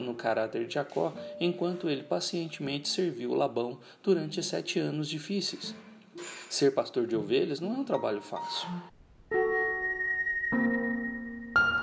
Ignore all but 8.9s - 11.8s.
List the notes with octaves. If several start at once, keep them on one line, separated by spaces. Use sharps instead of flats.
F#4 A4 A#6
A#3 C4
F6